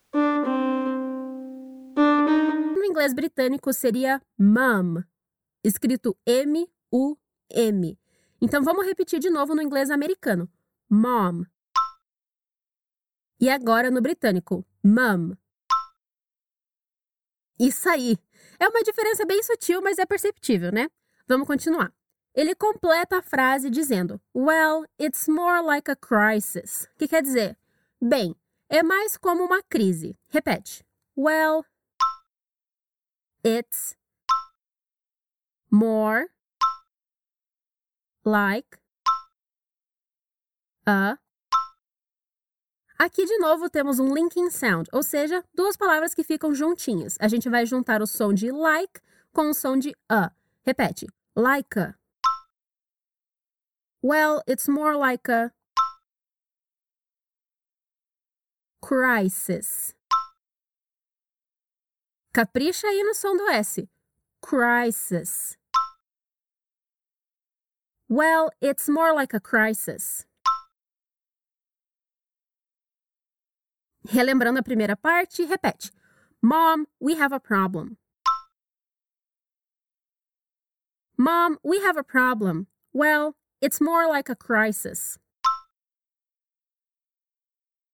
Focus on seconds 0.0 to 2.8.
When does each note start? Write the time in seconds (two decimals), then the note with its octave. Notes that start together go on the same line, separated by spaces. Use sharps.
0.14 D4
0.45 C4
1.97 D4
2.28 D#4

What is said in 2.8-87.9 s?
no inglês britânico seria mum, escrito M-U-M. Então vamos repetir de novo no inglês americano: mom. E agora no britânico: mum. Isso aí! É uma diferença bem sutil, mas é perceptível, né? Vamos continuar. Ele completa a frase dizendo: Well, it's more like a crisis. Que quer dizer? Bem, é mais como uma crise. Repete. Well, it's more like a Aqui de novo temos um linking sound, ou seja, duas palavras que ficam juntinhas. A gente vai juntar o som de like com o som de a. Repete. Like a. Well, it's more like a crisis. Capricha aí no som do S. Crisis. Well, it's more like a crisis. Relembrando a primeira parte, repete. Mom, we have a problem. Mom, we have a problem. Well, it's more like a crisis.